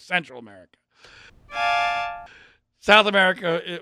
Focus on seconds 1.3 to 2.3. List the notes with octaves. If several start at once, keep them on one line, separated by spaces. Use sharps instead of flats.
D5 F5 G#5 A5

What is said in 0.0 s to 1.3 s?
Central America.